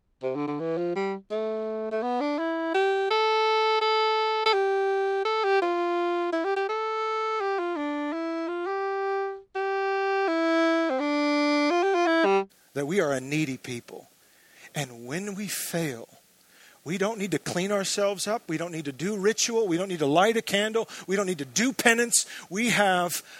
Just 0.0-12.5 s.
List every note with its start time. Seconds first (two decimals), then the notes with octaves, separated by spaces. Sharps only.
0.23 C3
0.36 D3
0.48 D3
0.60 E3
0.78 F3
0.96 G3
1.31 A3
1.91 A3
2.03 B3
2.20 D4
2.39 E4
2.74 G4
3.11 A4
3.81 A4
4.46 A4
4.53 G4
5.25 A4
5.44 G4
5.62 F4
6.33 E4
6.44 G4
6.56 G4
6.69 A4
7.41 G4
7.59 F4
7.77 D4
8.13 E4
8.48 F4
8.66 G4
9.55 G4
10.28 E4
10.90 C4
11.00 D4
11.70 F4
11.83 G4
11.95 F4
12.07 E4
12.25 G3